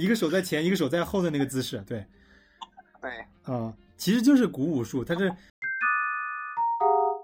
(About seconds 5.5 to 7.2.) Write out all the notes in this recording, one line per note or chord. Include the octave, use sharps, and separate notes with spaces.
G6 C7
D6 D#6 F#6 A6 D#7
A#5
G4 G#4 F5 F#5 A#5 D#6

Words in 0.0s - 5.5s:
一个手在前，一个手在后的那个姿势，对对，啊、其实就是古武术，它是